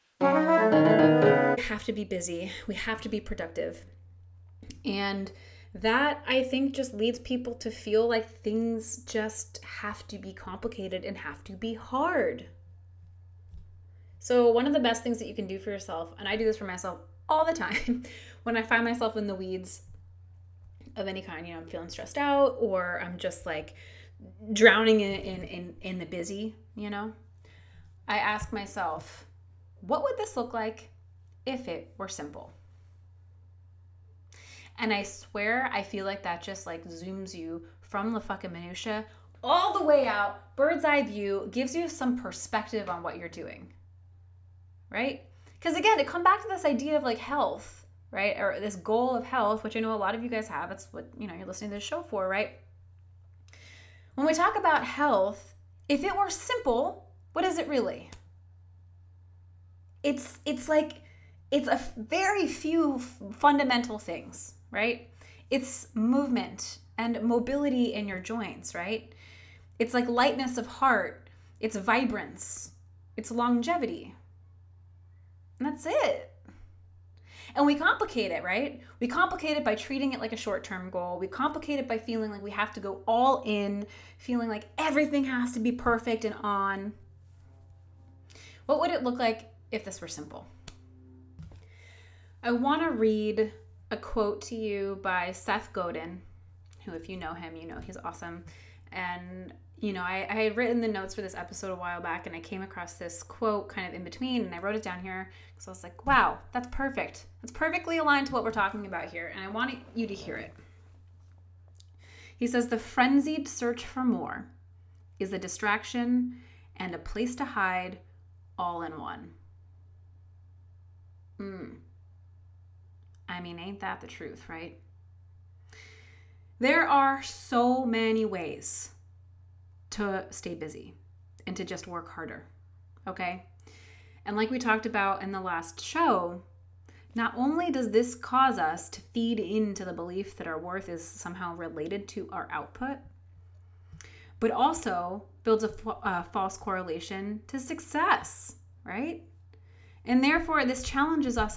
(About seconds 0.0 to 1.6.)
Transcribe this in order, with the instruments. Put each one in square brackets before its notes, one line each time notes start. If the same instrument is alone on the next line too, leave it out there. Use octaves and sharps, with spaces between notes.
[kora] F#3 [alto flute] C#4
[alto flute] D#4
E4
A3
[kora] D#3 [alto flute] C#4
[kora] E3 [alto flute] A3
[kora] D#3 [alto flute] B3
[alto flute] B3
[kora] C#3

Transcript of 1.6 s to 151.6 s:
have to be busy, we have to be productive. And that I think just leads people to feel like things just have to be complicated and have to be hard. So, one of the best things that you can do for yourself, and I do this for myself all the time, when I find myself in the weeds of any kind, you know, I'm feeling stressed out or I'm just like drowning in, in, in, in the busy, you know, I ask myself, what would this look like if it were simple? And I swear, I feel like that just like zooms you from the fucking minutia all the way out, bird's eye view, gives you some perspective on what you're doing. Right? Because again, it come back to this idea of like health, right? Or this goal of health, which I know a lot of you guys have. That's what, you know, you're listening to this show for, right? When we talk about health, if it were simple, what is it really? It's it's like it's a very few fundamental things, right? It's movement and mobility in your joints, right? It's like lightness of heart, it's vibrance, it's longevity. And that's it. And we complicate it, right? We complicate it by treating it like a short term goal. We complicate it by feeling like we have to go all in, feeling like everything has to be perfect and on. What would it look like if this were simple? I want to read a quote to you by Seth Godin, who, if you know him, you know he's awesome. And you know, I, I had written the notes for this episode a while back and I came across this quote kind of in between and I wrote it down here because I was like, wow, that's perfect. That's perfectly aligned to what we're talking about here. And I want you to hear it. He says, The frenzied search for more is a distraction and a place to hide all in one. Hmm. I mean, ain't that the truth, right? There are so many ways to stay busy and to just work harder. Okay? And like we talked about in the last show, not only does this cause us to feed into the belief that our worth is somehow related to our output, but also builds a, false correlation to success, right? And therefore, this challenges us